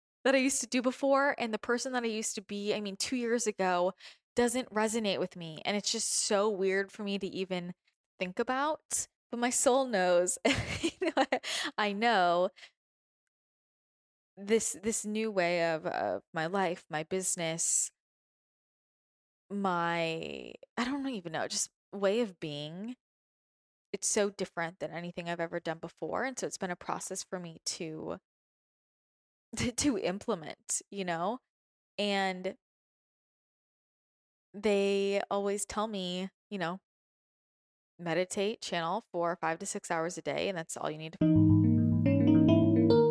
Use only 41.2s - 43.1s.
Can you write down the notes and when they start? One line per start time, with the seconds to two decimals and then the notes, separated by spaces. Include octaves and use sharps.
41.21 E3 D#4
41.36 G#2
41.49 G#2
41.64 A#3
41.78 E3
41.92 G#2
42.06 G#2 C#4
42.20 A#3
42.27 D#4
42.34 E3
42.48 G#2 E4
42.62 G#2
42.76 A#3
42.90 D#3 A#4